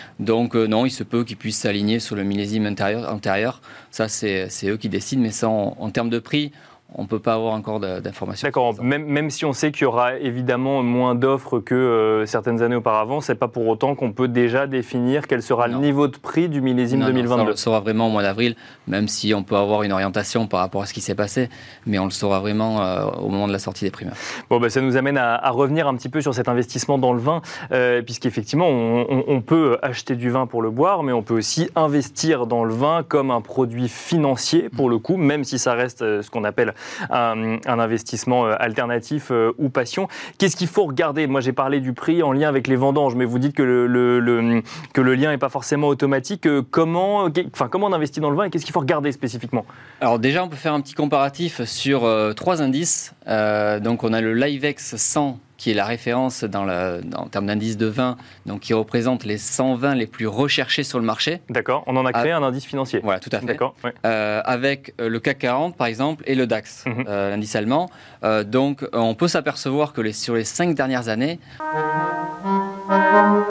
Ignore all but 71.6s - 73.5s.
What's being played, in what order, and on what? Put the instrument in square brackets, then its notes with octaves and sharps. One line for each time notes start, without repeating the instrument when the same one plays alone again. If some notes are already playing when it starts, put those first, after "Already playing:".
Already playing: [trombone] D#4
[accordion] D#3
F3
G3
[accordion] G3 [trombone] D#4
[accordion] G#3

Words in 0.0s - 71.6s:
Donc euh, non, il se peut qu'ils puissent s'aligner sur le millésime antérieur. Ça, c'est eux qui décident, mais ça, en termes de prix, on ne peut pas avoir encore d'informations. D'accord, même, même si on sait qu'il y aura évidemment moins d'offres que euh, certaines années auparavant, c'est pas pour autant qu'on peut déjà définir quel sera Non. le niveau de prix du millésime Non, non, ça, on 2022. le saura vraiment au mois d'avril, même si on peut avoir une orientation par rapport à ce qui s'est passé, mais on le saura vraiment euh, au moment de la sortie des primeurs. Bon, bah, ça nous amène à, à revenir un petit peu sur cet investissement dans le vin, euh, puisqu'effectivement, on, on- on peut acheter du vin pour le boire, mais on peut aussi investir dans le vin comme un produit financier, pour le coup, même si ça reste euh, ce qu'on appelle un, un investissement euh, alternatif euh, ou passion. Qu'est-ce qu'il faut regarder? Moi, j'ai parlé du prix en lien avec les vendanges, mais vous dites que le, lien n'est pas forcément automatique. Euh, Comment, enfin, on investit dans le vin et qu'est-ce qu'il faut regarder spécifiquement? Alors déjà, on peut faire un petit comparatif sur euh, trois indices. Euh, donc on a le Livex 100 qui est la référence dans la- dans- en termes d'indice de vin, donc qui représente les 100 vins les plus recherchés sur le marché. D'accord On en a créé un indice financier. Voilà, tout à fait. D'accord ouais. Euh, avec euh, le CAC 40 par exemple et le DAX, Mhm. euh, l'indice allemand. Euh, donc on peut s'apercevoir que les- sur les cinq dernières années,